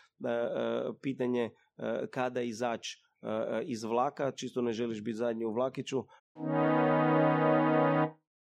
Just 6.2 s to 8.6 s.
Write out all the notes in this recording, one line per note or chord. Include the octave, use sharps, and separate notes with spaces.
D#3 B3 C#4 D#4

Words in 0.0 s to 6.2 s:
e, e, pitanje kada izaći iz vlaka, čisto ne želiš biti zadnji u vlakiću